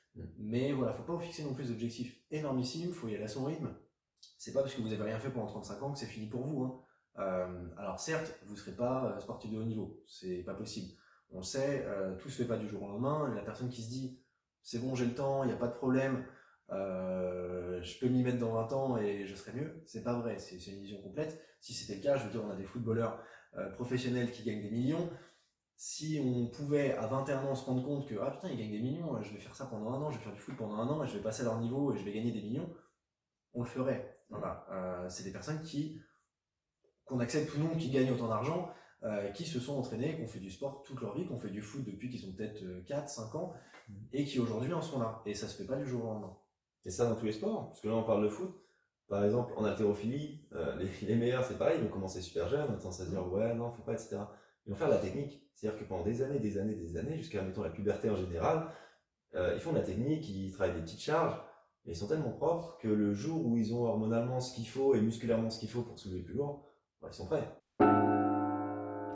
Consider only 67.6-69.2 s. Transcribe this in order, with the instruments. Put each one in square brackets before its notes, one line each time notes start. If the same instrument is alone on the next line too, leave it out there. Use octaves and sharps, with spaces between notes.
[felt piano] G#2 D4 F4 F#5 E6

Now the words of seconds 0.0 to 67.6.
Mm. Mais voilà, faut pas vous fixer non plus d'objectifs énormissimes, faut y aller à son rythme c'est pas parce que vous avez rien fait pendant 35 ans que c'est fini pour vous. hein. Euh, alors certes, vous serez pas euh, sportif de haut niveau, c'est pas possible. On le sait, euh, tout se fait pas du jour au lendemain. La personne qui se dit c'est bon, j'ai le temps, il n'y a pas de problème, euh, je peux m'y mettre dans 20 ans et je serai mieux, c'est pas vrai, c'est une vision complète. Si c'était le cas, je veux dire, on a des footballeurs professionnels qui gagnent des millions. Si on pouvait à 21 ans se rendre compte que ah putain, ils gagnent des millions, je vais faire ça pendant un an, je vais faire du foot pendant un an et je vais passer à leur niveau et je vais gagner des millions, on le ferait. Voilà. Euh, c'est des personnes qui, qu'on accepte ou non, qui gagnent autant d'argent, euh, qui se sont entraînés, qui ont fait du sport toute leur vie, qui ont fait du foot depuis qu'ils ont peut-être euh, 4, 5 ans, et qui aujourd'hui en sont là. Et ça se fait pas du jour au lendemain. Et ça dans tous les sports, parce que là on parle de foot. Par exemple, en haltérophilie, euh, les, les meilleurs, c'est pareil, ils vont commencer super jeunes, on a tendance à se dire ouais, non, faut pas, etc. Ils vont faire de la technique. C'est-à-dire que pendant des années, des années, des années, jusqu'à mettons la puberté en général, euh, ils font de la technique, ils travaillent des petites charges, mais ils sont tellement propres que le jour où ils ont hormonalement ce qu'il faut et musculairement ce qu'il faut pour soulever plus lourd, bah, ils sont prêts.